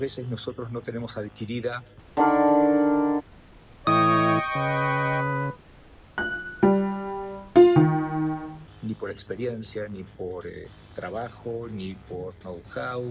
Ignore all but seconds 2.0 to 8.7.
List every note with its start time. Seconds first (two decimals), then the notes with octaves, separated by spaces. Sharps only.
2.17 D3 D#3 D4 A#4
3.87 A2 E3 E4 C#5 D#5 G5 C#6 D#6
4.55 C#3 B4
6.18 F#6
6.63 G3
7.56 F4
7.76 D#3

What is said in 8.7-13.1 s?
ni por experiencia, ni por eh, trabajo, ni por know-how,